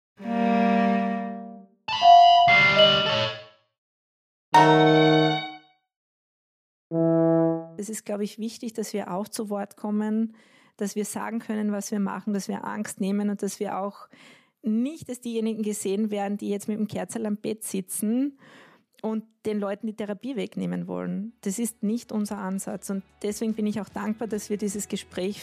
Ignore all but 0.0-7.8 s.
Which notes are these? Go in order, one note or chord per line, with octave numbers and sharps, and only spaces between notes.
G3 A#3
A5 B5
F5 F#5
D2 G3 C7
D#5 F#7
A4 C#5
D#3 F#3 A3 F#5 A#5
E3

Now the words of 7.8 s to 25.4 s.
es ist, glaube ich, wichtig, dass wir auch zu Wort kommen, dass wir sagen können, was wir machen, dass wir Angst nehmen und dass wir auch nicht als diejenigen gesehen werden, die jetzt mit dem Kerzerl am Bett sitzen und den Leuten die Therapie wegnehmen wollen. Das ist nicht unser Ansatz. Und deswegen bin ich auch dankbar, dass wir dieses Gespräch